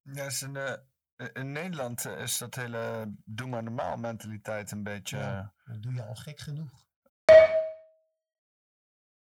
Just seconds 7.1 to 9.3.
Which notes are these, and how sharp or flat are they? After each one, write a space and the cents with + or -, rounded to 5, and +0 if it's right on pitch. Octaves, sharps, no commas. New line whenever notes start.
D#5 +45